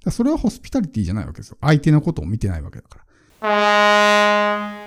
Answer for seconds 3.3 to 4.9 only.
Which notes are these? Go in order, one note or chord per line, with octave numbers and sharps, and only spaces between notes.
G#3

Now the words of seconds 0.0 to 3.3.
それはホスピタリティじゃないわけですよ。相手のことを見てないわけだから。